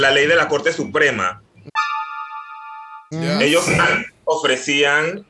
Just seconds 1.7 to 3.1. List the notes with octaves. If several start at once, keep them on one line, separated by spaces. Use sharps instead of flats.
A5 D6 D#6 F6